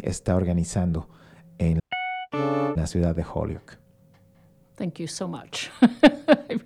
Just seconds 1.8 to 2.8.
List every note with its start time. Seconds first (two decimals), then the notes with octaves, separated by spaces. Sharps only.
1.92 F#5
2.33 C#3 D4 A4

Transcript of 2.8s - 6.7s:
la ciudad de Holyoke. Thank you so much. I